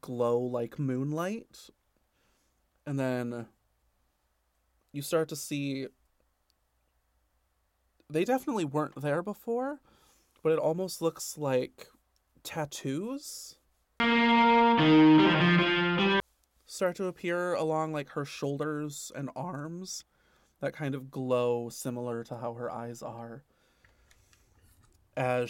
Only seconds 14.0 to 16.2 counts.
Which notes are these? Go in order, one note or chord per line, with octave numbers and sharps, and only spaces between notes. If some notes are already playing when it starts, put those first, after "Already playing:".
Already playing: A#3
D#3
G3
F3
D#3
F3
F3
G3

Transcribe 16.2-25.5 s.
start to appear along like her shoulders and arms that kind of glow similar to how her eyes are as